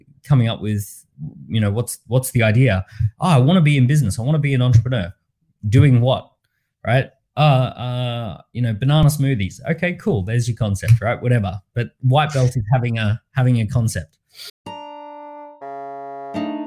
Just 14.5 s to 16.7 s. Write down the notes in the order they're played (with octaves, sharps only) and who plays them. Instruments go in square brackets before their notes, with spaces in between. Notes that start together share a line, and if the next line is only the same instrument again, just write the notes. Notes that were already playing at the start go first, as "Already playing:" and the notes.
[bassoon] D4 [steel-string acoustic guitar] A#5
[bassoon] C#3
[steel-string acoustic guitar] A3 D4 D#4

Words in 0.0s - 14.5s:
coming up with, you know, what's what's the idea? Oh, I want to be in business. I want to be an entrepreneur. Doing what? right? Uh, uh, you know, banana smoothies. Okay, cool. There's your concept, right? Whatever. But white belt is having a having a concept.